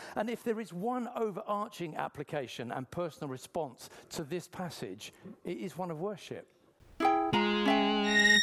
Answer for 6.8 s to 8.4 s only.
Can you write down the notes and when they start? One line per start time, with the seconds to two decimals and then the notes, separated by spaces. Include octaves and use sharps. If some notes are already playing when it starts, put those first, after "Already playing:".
7.00 E4 G#4 G5
7.33 G#3 F4 A#5
7.65 C#4 E5 G5
8.02 A#6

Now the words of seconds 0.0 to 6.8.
And if there is one overarching application and personal response to this passage, it is one of worship.